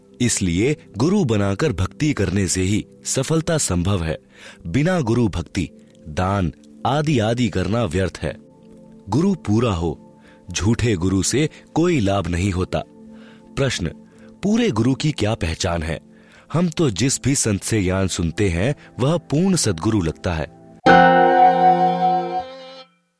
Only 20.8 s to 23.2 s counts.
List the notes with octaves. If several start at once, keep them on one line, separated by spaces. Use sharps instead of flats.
F3 C4 A#4 F#5 F#6